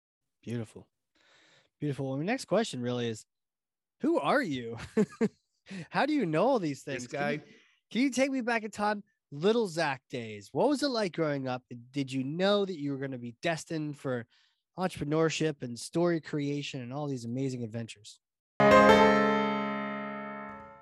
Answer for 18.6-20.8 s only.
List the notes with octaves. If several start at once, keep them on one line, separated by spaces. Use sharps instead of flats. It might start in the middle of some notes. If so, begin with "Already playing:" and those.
Already playing: C#3 G#3
C5
A4